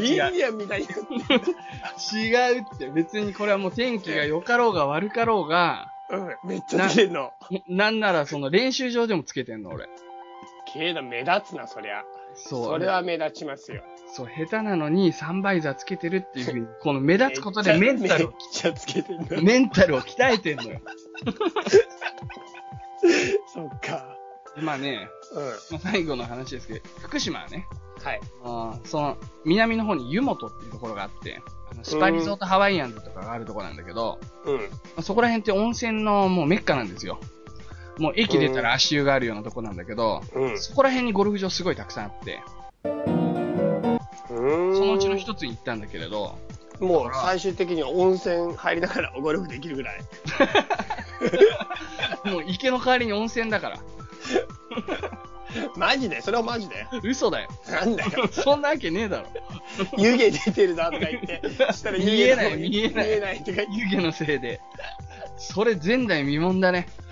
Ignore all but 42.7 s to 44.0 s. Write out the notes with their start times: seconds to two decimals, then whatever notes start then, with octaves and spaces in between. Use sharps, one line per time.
42.84 D4 A4 D5 E5
43.06 D#3 F3 A#3 B3 D#4 F4
43.35 D4 D#4 F4
43.54 E3 G3 G#3 B4 C#5
43.83 D#2 B2 A#3 A4 A#4 F#5